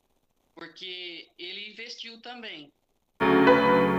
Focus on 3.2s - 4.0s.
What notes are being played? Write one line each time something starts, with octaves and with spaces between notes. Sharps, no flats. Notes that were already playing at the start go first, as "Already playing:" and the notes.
Already playing: D2 C#3 F#3 A3
B4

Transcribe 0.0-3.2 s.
porque ele investiu também.